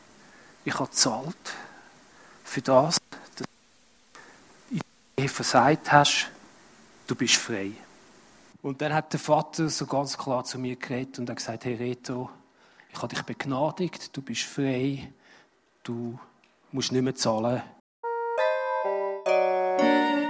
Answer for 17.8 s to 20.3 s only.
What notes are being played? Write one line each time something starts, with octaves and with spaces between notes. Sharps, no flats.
A#4
C5 D#5 A5 B5
G3
F#3 D5 D#5
A#3 D4 C#5 A#5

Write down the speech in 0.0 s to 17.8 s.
Ich habe gezahlt für das, dass du versagt hast, du bist frei. Und dann hat der Vater so ganz klar zu mir geredet und hat gesagt, hey Reto, ich habe dich begnadigt, du bist frei, du musst nicht mehr zahlen